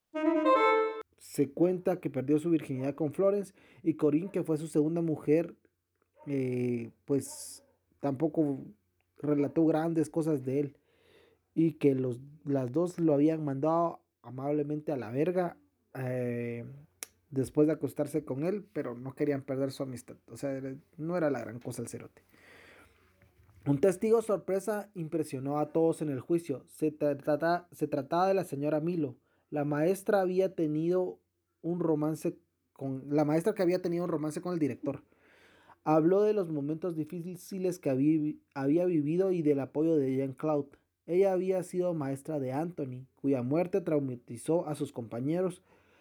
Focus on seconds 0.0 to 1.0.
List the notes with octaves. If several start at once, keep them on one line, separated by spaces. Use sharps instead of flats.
D#4
E4
D#4
C5
A4